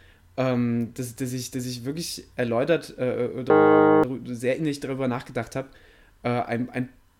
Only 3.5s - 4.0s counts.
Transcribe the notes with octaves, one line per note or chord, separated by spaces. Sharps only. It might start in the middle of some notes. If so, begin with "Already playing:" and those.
Already playing: G#2 D#3 G#3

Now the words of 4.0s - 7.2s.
sehr innig darüber nachgedacht habe, äh, ein, ein